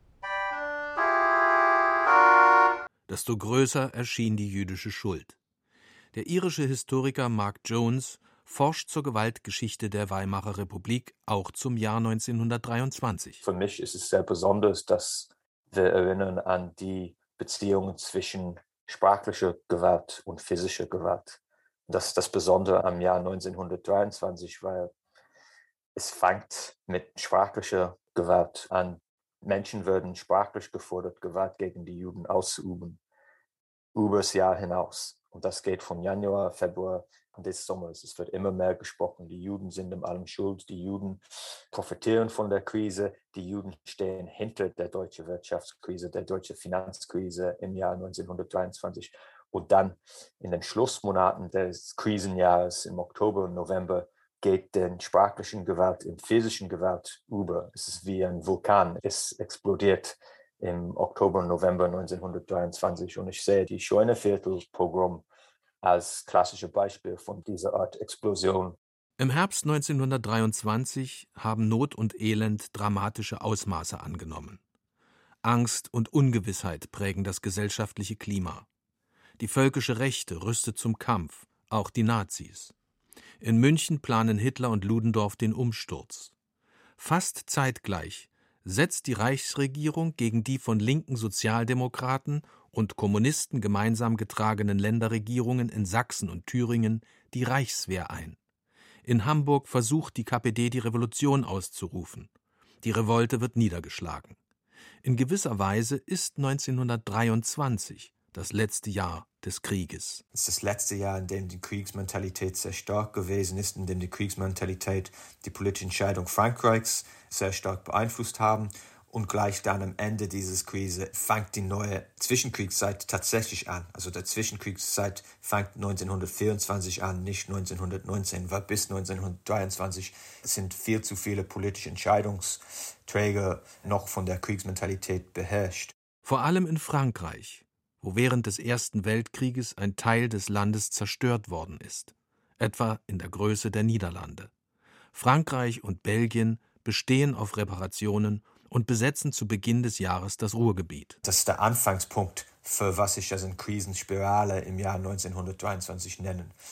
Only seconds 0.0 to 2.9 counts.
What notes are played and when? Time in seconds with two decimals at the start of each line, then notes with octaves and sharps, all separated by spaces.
0.23 D5 G5 B5
0.51 D4
0.97 E4 F4 G4 G#4
2.06 D4 F4 F#4 A#4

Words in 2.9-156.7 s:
desto größer erschien die jüdische Schuld. Der irische Historiker Mark Jones forscht zur Gewaltgeschichte der Weimarer Republik auch zum Jahr 1923. Für mich ist es sehr besonders, dass wir erinnern an die Beziehungen zwischen sprachlicher Gewalt und physischer Gewalt. Das das Besondere am Jahr 1923, weil es fängt mit sprachlicher Gewalt an. Menschen würden sprachlich gefordert, Gewalt gegen die Juden auszuüben, übers Jahr hinaus. Und das geht von Januar, Februar des Sommers. Es wird immer mehr gesprochen. Die Juden sind in allem schuld. Die Juden profitieren von der Krise. Die Juden stehen hinter der deutschen Wirtschaftskrise, der deutschen Finanzkrise im Jahr 1923. Und dann in den Schlussmonaten des Krisenjahres im Oktober und November geht den sprachlichen Gewalt in physischen Gewalt über. Es ist wie ein Vulkan. Es explodiert im Oktober und November 1923 und ich sehe die Scheuneviertel-Pogrom als klassisches Beispiel von dieser Art Explosion. Im Herbst 1923 haben Not und Elend dramatische Ausmaße angenommen. Angst und Ungewissheit prägen das gesellschaftliche Klima. Die völkische Rechte rüstet zum Kampf, auch die Nazis. In München planen Hitler und Ludendorff den Umsturz. Fast zeitgleich setzt die Reichsregierung gegen die von linken Sozialdemokraten und Kommunisten gemeinsam getragenen Länderregierungen in Sachsen und Thüringen die Reichswehr ein. In Hamburg versucht die KPD die Revolution auszurufen. Die Revolte wird niedergeschlagen. In gewisser Weise ist 1923 das letzte Jahr des Krieges. Es ist das letzte Jahr, in dem die Kriegsmentalität sehr stark gewesen ist, in dem die Kriegsmentalität die politische Entscheidung Frankreichs sehr stark beeinflusst haben. Und gleich dann am Ende dieses Krise fängt die neue Zwischenkriegszeit tatsächlich an. Also der Zwischenkriegszeit fängt 1924 an, nicht 1919, weil bis 1923 sind viel zu viele politische Entscheidungsträger noch von der Kriegsmentalität beherrscht. Vor allem in Frankreich wo während des Ersten Weltkrieges ein Teil des Landes zerstört worden ist, etwa in der Größe der Niederlande. Frankreich und Belgien bestehen auf Reparationen und besetzen zu Beginn des Jahres das Ruhrgebiet. Das ist der Anfangspunkt für was ich als eine Krisenspirale im Jahr 1923 nennen.